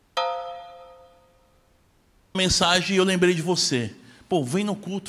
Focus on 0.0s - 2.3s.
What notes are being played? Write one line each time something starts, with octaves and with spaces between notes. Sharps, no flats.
C5 F5 A5 A#5 D#6 E6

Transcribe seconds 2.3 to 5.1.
mensagem e eu lembrei de você. Pô, vem no culto,